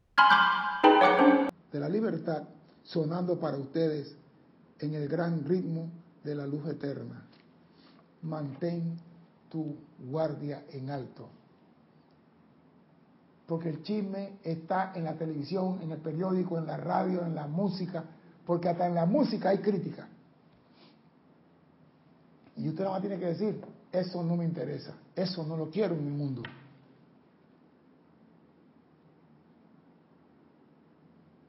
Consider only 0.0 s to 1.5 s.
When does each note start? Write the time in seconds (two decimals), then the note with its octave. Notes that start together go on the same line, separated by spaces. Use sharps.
0.18 G#5 B5 C6 F6 G#6
0.30 B5 C6 D6 F#6 G6
0.84 D#4 G#4 B4 G5 A5 B5
1.01 C#5 F#5 D6 F#6 C#7
1.19 C#4 D4 C5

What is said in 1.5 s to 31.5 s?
de la libertad, sonando para ustedes en el gran ritmo de la luz eterna. Mantén tu guardia en alto porque el chisme está en la televisión, en el periódico, en la radio, en la música, porque hasta en la música hay crítica. Y usted nada más tiene que decir, eso no me interesa, eso no lo quiero en mi mundo.